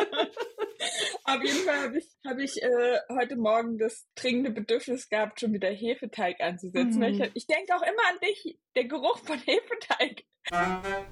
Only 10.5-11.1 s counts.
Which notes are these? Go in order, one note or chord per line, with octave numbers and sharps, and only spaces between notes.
F3
F#3
G3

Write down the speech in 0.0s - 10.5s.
Auf jeden Fall habe ich, hab ich äh, heute Morgen das dringende Bedürfnis gehabt, schon wieder Hefeteig anzusetzen. Mhm. Ich, ich denke auch immer an dich, der Geruch von Hefeteig.